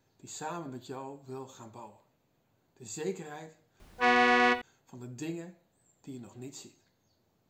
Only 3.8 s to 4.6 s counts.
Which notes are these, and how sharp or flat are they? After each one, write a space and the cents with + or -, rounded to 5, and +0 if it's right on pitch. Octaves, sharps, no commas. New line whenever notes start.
B3 -20 F#4 +0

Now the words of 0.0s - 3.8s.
die samen met jou wil gaan bouwen. De zekerheid